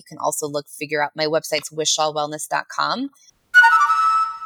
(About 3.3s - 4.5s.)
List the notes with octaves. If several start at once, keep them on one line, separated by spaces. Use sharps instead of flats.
F#6
A#5
E6
D6
E6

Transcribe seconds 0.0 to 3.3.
can also look, figure out my website's wishallwellness.com.